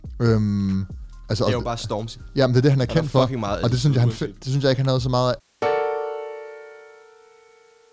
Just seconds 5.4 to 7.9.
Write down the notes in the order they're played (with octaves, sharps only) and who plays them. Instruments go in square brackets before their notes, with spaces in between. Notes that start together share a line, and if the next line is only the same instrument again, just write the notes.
[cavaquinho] F#4 [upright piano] A4 A#4 F#5 [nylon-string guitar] D5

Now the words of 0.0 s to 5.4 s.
Øhm, altså Det er jo bare Stormzy. jamen, det er det, han er kendt for. meget Og det synes, jeg, han, det synes jeg ikke, han havde så meget af.